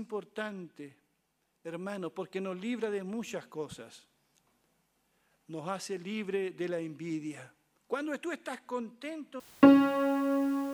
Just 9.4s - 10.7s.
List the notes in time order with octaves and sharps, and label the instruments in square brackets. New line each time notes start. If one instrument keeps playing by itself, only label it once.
[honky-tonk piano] C#4